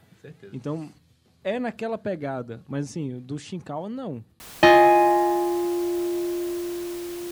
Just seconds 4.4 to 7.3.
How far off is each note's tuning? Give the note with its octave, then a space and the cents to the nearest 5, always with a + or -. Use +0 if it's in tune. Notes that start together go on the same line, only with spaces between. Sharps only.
F4 -5 D#5 +0 G#5 +0